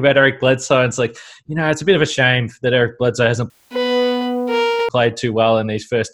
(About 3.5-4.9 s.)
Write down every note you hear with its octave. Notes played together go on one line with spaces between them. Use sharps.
B3 B4
A#4